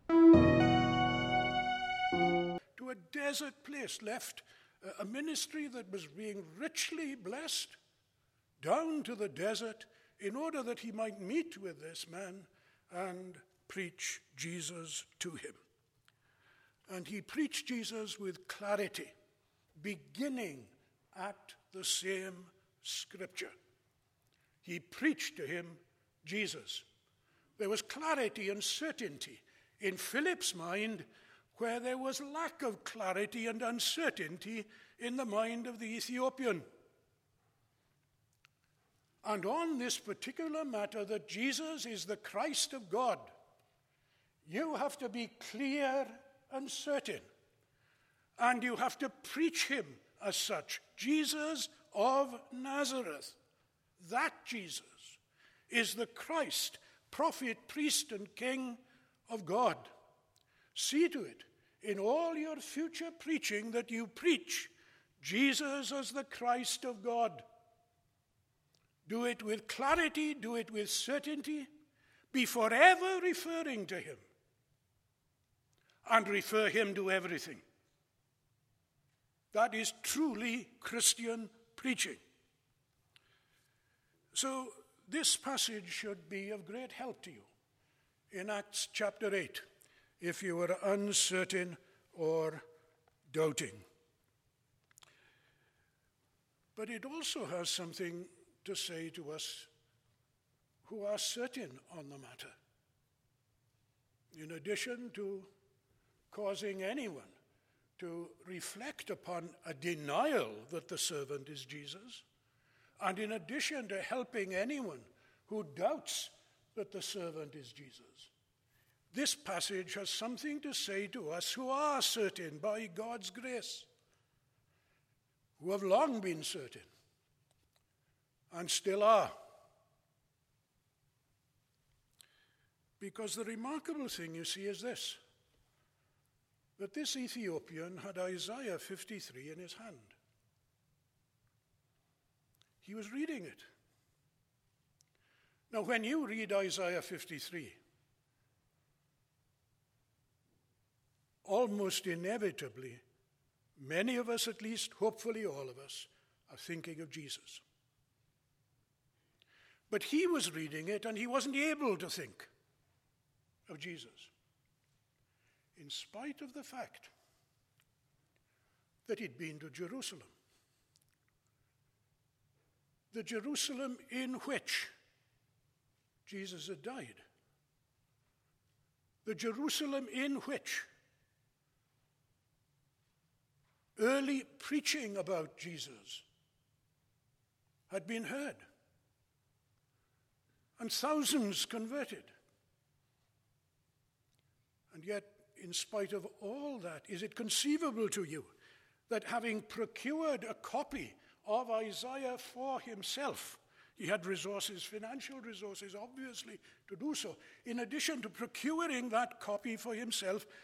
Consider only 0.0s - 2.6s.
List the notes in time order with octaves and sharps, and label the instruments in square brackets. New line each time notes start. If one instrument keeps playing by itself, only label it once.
[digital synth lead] E4
[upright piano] G1 B2 E3 [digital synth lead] D#5
[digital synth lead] F#5
[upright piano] F3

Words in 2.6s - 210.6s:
to a desert place, left uh, a ministry that was being richly blessed, down to the desert in order that he might meet with this man and preach Jesus to him. And he preached Jesus with clarity, beginning at the same scripture. He preached to him Jesus. There was clarity and certainty in Philip's mind where there was lack of clarity and uncertainty in the mind of the Ethiopian. And on this particular matter, that Jesus is the Christ of God, you have to be clear and certain. And you have to preach him as such Jesus of Nazareth. That Jesus is the Christ, prophet, priest, and king of God. See to it in all your future preaching that you preach Jesus as the Christ of God. Do it with clarity, do it with certainty, be forever referring to him and refer him to everything. That is truly Christian preaching. So, this passage should be of great help to you in Acts chapter 8 if you are uncertain or doubting. But it also has something to say to us who are certain on the matter. In addition to causing anyone to reflect upon a denial that the servant is Jesus, and in addition to helping anyone who doubts that the servant is Jesus, this passage has something to say to us who are certain by God's grace, who have long been certain and still are. Because the remarkable thing, you see, is this that this Ethiopian had Isaiah 53 in his hand. He was reading it. Now, when you read Isaiah 53, almost inevitably, many of us at least, hopefully all of us, are thinking of Jesus. But he was reading it and he wasn't able to think of Jesus, in spite of the fact that he'd been to Jerusalem. The Jerusalem in which Jesus had died. The Jerusalem in which early preaching about Jesus had been heard and thousands converted. And yet, in spite of all that, is it conceivable to you that having procured a copy of Isaiah for himself, he had resources, financial resources, obviously, to do so. In addition to procuring that copy for himself